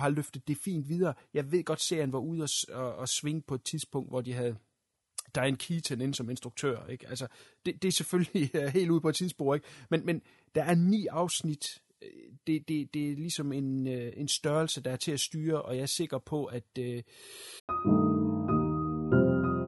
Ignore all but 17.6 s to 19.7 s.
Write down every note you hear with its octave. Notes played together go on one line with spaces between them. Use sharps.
D#6
G2 D#3 A3
D#2 D#3 A#3 D#6
F2 C3 G3 C4 F6
D#6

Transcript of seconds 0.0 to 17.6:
har løftet det fint videre. Jeg ved godt, serien var ude og, og, og svinge på et tidspunkt, hvor de havde Diane Keaton ind som instruktør. Ikke? Altså, det, det er selvfølgelig uh, helt ude på et tidsspor, ikke? Men, men der er ni afsnit. Øh, det, det, det er ligesom en, uh, en størrelse, der er til at styre, og jeg er sikker på, at uh,